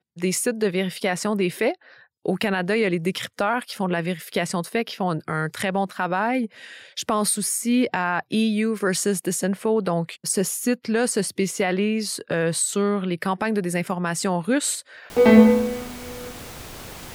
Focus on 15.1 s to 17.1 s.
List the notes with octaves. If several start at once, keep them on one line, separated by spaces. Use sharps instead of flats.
B3
A3
B3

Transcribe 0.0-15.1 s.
Des sites de vérification des faits. Au Canada, il y a les décrypteurs qui font de la vérification de faits, qui font un, très bon travail. Je pense aussi à EU versus Disinfo. Donc, ce site-là se spécialise euh, sur les campagnes de désinformation russes